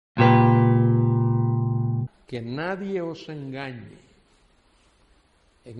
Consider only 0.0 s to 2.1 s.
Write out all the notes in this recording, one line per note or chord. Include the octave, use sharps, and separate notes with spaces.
C#2 A#2 G4 B4